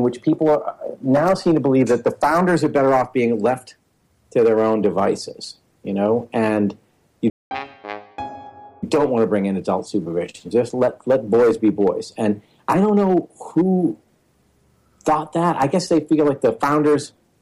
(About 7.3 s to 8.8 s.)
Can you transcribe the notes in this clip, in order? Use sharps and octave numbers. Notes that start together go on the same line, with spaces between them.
C#3 G5
G#2
G#5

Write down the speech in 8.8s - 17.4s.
don't want to bring in adult supervision. Just let let boys be boys. And I don't know who thought that. I guess they feel like the founders